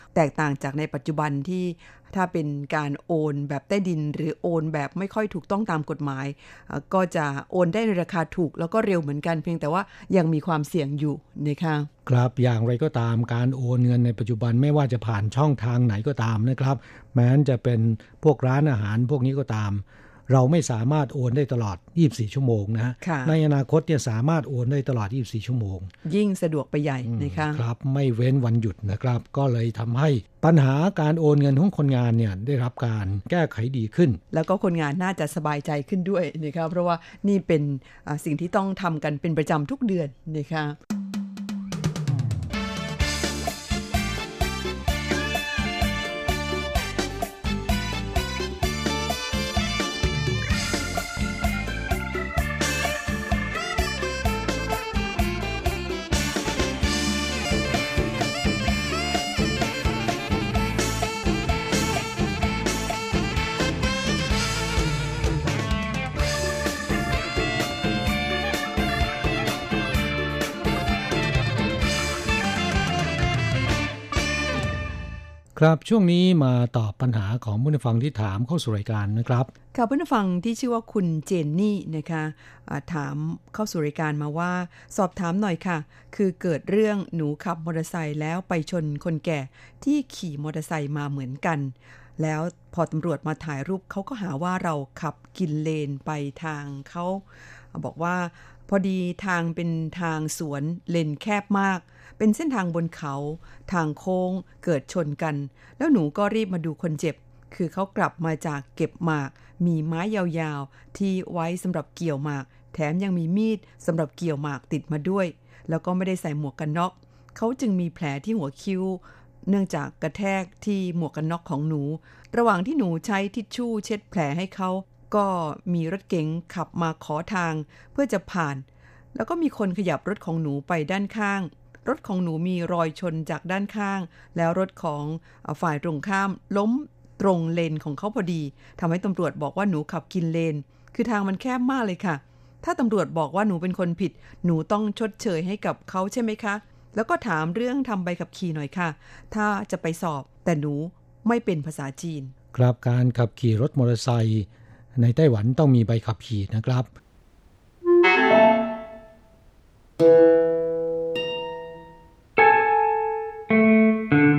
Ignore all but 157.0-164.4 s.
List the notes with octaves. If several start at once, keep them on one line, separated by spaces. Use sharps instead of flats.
F4
F#3 G4
A3 C4
A#3 E5 A5
E3
A#5
A4 G#5 A5
A3
D3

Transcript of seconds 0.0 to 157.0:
แตกต่างจากในปัจจุบันที่ถ้าเป็นการโอนแบบใต้ดิน หรือโอนแบบไม่ค่อยถูกต้องตามกฎหมายก็จะโอนได้ในราคาถูกแล้วก็เร็วเหมือนกัน เพียงแต่ว่ายังมีความเสี่ยงอยู่นะคะครับอย่างไรก็ตามการโอนเงินในปัจจุบันไม่ว่าจะผ่านช่องทางไหนก็ตามนะครับแม้นจะเป็นพวกร้านอาหารพวกนี้ก็ตาม เราไม่สามารถโอนได้ตลอด 24 ชั่วโมงนะฮะค่ะในอนาคตเนี่ยสามารถโอนได้ตลอด 24 ชั่วโมง ยิ่งสะดวกไปใหญ่นะคะครับไม่เว้นวันหยุดนะครับ ก็เลยทำให้ปัญหาการโอนเงินของคนงานเนี่ยได้รับการแก้ไขดีขึ้น แล้วก็คนงานน่าจะสบายใจขึ้นด้วยนะคะเพราะว่านี่เป็นอ่าสิ่งที่ต้องทำกันเป็นประจำทุกเดือนนะคะครับช่วงนี้มาตอบปัญหาของผู้นฟังที่ถามเข้าสู่รายการนะครับค่ะผู้ฟังที่ชื่อว่าคุณเจนนี่นะคะถามเข้าสู่รายการมาว่าสอบถามหน่อยค่ะคือเกิดเรื่องหนูขับมอเตอร์ไซค์แล้วไปชนคนแก่ที่ขี่มอเตอร์ไซค์มาเหมือนกันแล้วพอตำรวจมาถ่ายรูปเขาก็หาว่าเราขับกินเลนไปทางเขาบอกว่าพอดีทางเป็นทางสวนเลนแคบมากเป็นเส้นทางบนเขาทางโค้งเกิดชนกันแล้วหนูก็รีบมาดูคนเจ็บคือเขากลับมาจากเก็บหมากมีไม้ยาวๆ ที่ไว้สำหรับเกี่ยวหมากแถมยังมีมีดสำหรับเกี่ยวหมากติดมาด้วยแล้วก็ไม่ได้ใส่หมวกกันน็อกเขาจึงมีแผลที่หัวคิ้วเนื่องจากกระแทกที่หมวกกันน็อกของหนูระหว่างที่หนูใช้ทิชชู่เช็ดแผลให้เขาก็มีรถเก๋งขับมาขอทางเพื่อจะผ่านแล้วก็มีคนขยับรถของหนูไปด้านข้างรถของหนูมีรอยชนจากด้านข้างแล้วรถของฝ่ายตรงข้ามล้มตรงเลนของเขาพอดีทำให้ตำรวจบอกว่าหนูขับกินเลนคือทางมันแคบมากเลยค่ะถ้าตำรวจบอกว่าหนูเป็นคนผิดหนูต้องชดเชยให้กับเขาใช่ไหมคะแล้วก็ถามเรื่องทำใบขับขี่หน่อยค่ะถ้าจะไปสอบ แต่หนูไม่เป็นภาษาจีนครับการขับขี่รถมอเตอร์ไซค์ในไต้หวันต้องมีใบขับขี่นะครับ